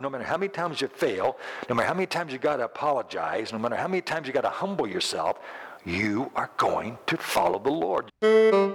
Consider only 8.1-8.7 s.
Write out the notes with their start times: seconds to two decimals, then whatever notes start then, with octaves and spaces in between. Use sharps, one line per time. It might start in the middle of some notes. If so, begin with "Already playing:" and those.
8.22 A3
8.52 G3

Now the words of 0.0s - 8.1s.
No matter how many times you fail, no matter how many times you got to apologize, no matter how many times you got to humble yourself, you are going to follow the Lord.